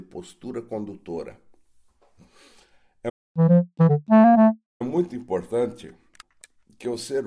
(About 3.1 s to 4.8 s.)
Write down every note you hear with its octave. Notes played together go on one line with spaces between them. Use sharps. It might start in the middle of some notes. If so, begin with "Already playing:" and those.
E3
F3
E3
D3
A3
A#3
A3